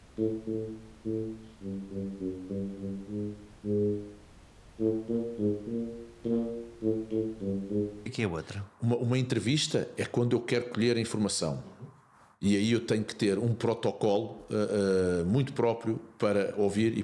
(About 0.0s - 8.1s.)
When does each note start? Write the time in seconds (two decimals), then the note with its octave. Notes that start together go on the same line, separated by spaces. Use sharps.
0.18 A2
0.46 A2
1.05 A2
1.62 G2
1.91 G2
2.20 F#2
2.49 G2
2.78 G2
3.07 G#2
3.64 G#2
4.80 A2
5.08 A#2
5.38 G#2
5.66 A#2
6.25 A#2
6.82 A2
7.11 A2
7.41 G2
7.70 G#2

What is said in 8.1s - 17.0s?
é que é outra? Uma, uma entrevista é quando eu quero colher a informação. E aí eu tenho que ter um protocolo uh, uh, muito próprio para ouvir e